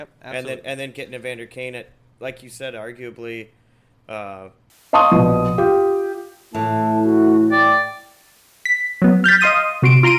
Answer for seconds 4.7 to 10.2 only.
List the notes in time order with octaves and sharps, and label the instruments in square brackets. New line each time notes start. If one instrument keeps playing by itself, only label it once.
[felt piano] D#5 F5 A5 C6 C#6 D#6
A#1 B2
F4 G4
[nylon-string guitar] A2 E3 [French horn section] A3 E4 [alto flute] A5
[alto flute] F#4
[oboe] D5 [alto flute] G5
[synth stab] B6
F#3 B3
F6 G6 A6 B6
D#5 F5 C6 D#6 D#7
C3 F#4 C6 D7
F4 A#5 C6 D7 D#7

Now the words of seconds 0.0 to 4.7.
Yep, absolutely. and then and then getting Evander Kane at, like you said, arguably, uh,